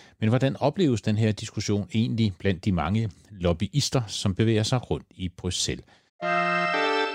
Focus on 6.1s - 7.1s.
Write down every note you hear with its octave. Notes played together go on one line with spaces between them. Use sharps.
F3 D#5 F5 E6 G6 E7
D4 G4 A4